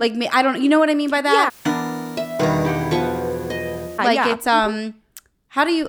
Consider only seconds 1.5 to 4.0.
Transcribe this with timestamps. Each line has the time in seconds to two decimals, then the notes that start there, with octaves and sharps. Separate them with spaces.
1.65 E3 B3 D4 A#4
2.17 E5
2.40 E2 G2 B2 D#3 G3 A#5
2.65 E4 G4 F#5
2.91 F3 B3 C#6
3.50 D#5